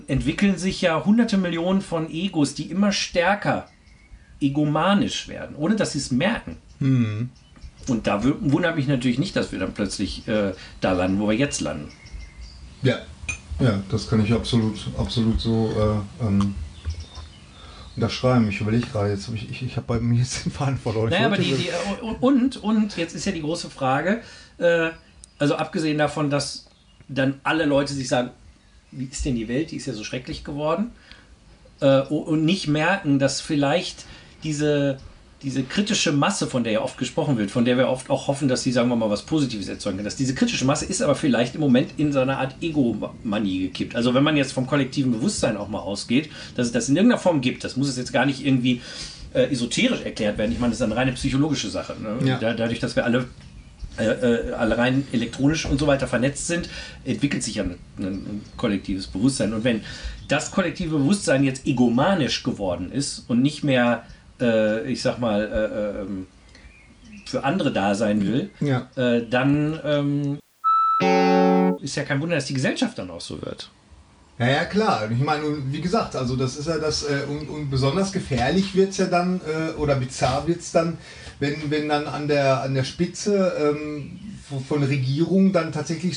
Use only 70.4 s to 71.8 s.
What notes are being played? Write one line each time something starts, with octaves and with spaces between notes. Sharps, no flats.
E6
F#3 C#4 A4 G5